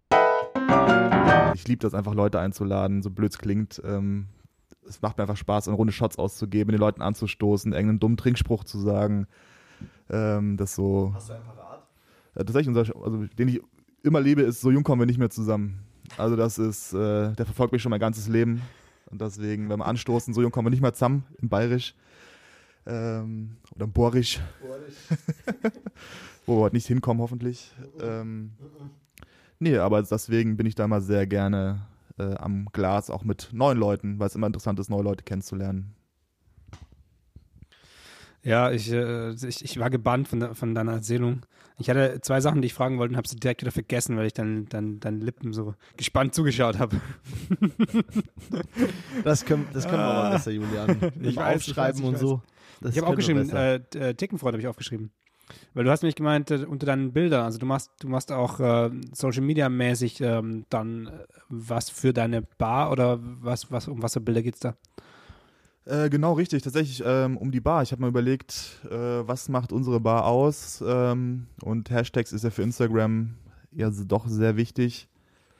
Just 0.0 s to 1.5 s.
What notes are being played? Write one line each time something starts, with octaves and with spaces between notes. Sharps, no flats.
A4 B4 D#5 E5 F#5 G5
C4
C2 C#4 E5 D6
A#2 F#3 F5 F6
C#2 G2 B2
D#1 E2 D5 D#5 F#5 G6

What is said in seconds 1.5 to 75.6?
Ich liebe das einfach, Leute einzuladen, so blöd es klingt. Ähm, es macht mir einfach Spaß, eine Runde Shots auszugeben, den Leuten anzustoßen, irgendeinen dummen Trinkspruch zu sagen. Ähm, das so. Hast du einen parat? Äh, tatsächlich, unser, also den ich immer liebe, ist, so jung kommen wir nicht mehr zusammen. Also das ist, äh, der verfolgt mich schon mein ganzes Leben. Und deswegen, wenn wir anstoßen, so jung kommen wir nicht mehr zusammen in Bayerisch. Ähm, oder in Borisch. Wo wir heute nicht hinkommen, hoffentlich. Ähm, nee, aber deswegen bin ich da mal sehr gerne äh, am Glas, auch mit neuen Leuten, weil es immer interessant ist, neue Leute kennenzulernen. Ja, ich, äh, ich, ich war gebannt von, de, von deiner Erzählung. Ich hatte zwei Sachen, die ich fragen wollte und habe sie direkt wieder vergessen, weil ich dann, dann, dann Lippen so gespannt zugeschaut habe. das können, das können wir aber besser, Julian. Ich weiß, Aufschreiben ich weiß, ich und so. Das ich habe aufgeschrieben, äh, äh, Tickenfreund habe ich aufgeschrieben. Weil du hast nämlich gemeint, äh, unter deinen Bildern, also du machst, du machst auch äh, Social Media mäßig ähm, dann äh, was für deine Bar oder was, was, um was für Bilder geht's da? Äh, genau, richtig. Tatsächlich ähm, um die Bar. Ich habe mir überlegt, äh, was macht unsere Bar aus? Ähm, und Hashtags ist ja für Instagram ja doch sehr wichtig.